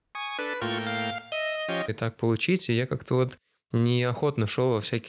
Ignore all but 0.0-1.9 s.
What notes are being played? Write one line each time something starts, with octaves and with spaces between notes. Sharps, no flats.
G#5 C#6 D#6
D4 A4 B4
A2 A#3 F4 G5 C#6
F5
D#5 E5
F3 C#4 G4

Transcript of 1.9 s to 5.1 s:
и так получить, и я как-то вот неохотно шел во всякие